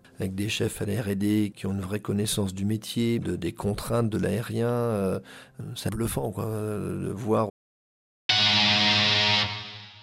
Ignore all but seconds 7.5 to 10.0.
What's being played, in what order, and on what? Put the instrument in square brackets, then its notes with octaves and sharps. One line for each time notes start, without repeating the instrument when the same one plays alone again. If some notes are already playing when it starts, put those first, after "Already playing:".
[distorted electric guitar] G#2 F#5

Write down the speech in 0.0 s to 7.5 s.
avec des chefs à la R&D qui ont une vraie connaissance du métier, de, des contraintes de l'aérien. Euh, c'est bluffant quoi, de voir